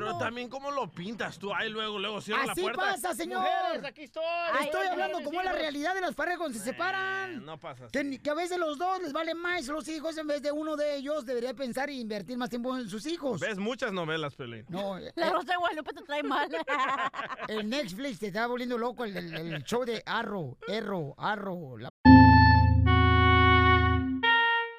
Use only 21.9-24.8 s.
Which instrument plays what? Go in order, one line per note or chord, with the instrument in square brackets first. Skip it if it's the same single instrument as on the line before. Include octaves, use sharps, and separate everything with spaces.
[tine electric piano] E2 A2 [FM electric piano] C4 [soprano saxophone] A5
[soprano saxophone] F#4
A#4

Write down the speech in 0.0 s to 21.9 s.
Pero también, ¿cómo lo pintas tú? Ahí luego, luego cierra la Así puerta. pasa, señor. Mujeres, aquí estoy. Estoy Ay, hablando como es la realidad de las parejas cuando se separan. No pasa así. Que, a veces los dos les valen más los hijos en vez de uno de ellos debería pensar y invertir más tiempo en sus hijos. Ves muchas novelas, Piolín. No, eh, La Rosa de Guadalupe te trae mal. el Netflix te está volviendo loco el, el- el show de Arro, Erro, Arro, la